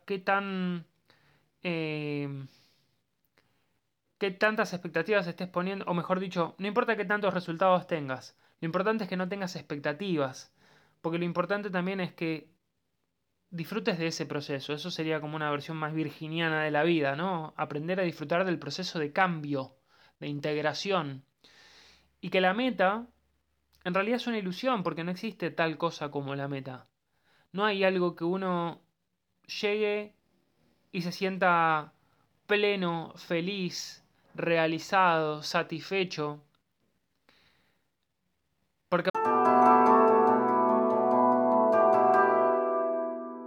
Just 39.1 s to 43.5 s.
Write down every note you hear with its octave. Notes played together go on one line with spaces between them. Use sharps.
A4
B2 G4
B2 E4
E4 G4 A4
A3 E4 A4
B2
B2
E4
A3
B2
B2
E4
A3
B2 G4
B2 E4
E4 G4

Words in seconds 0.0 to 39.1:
qué tan eh, qué tantas expectativas estés poniendo, o mejor dicho, no importa qué tantos resultados tengas, lo importante es que no tengas expectativas, porque lo importante también es que disfrutes de ese proceso, eso sería como una versión más virginiana de la vida, ¿no? Aprender a disfrutar del proceso de cambio, de integración, y que la meta en realidad es una ilusión, porque no existe tal cosa como la meta. No hay algo que uno llegue y se sienta pleno, feliz, realizado, satisfecho. Porque